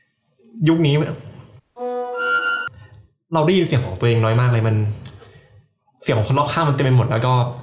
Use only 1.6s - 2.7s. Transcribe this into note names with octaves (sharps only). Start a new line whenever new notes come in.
B3 B4
F6 F#6